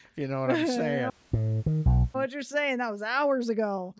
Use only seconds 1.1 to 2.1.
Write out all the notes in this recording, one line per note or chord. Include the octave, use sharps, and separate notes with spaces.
A2
D#3
B1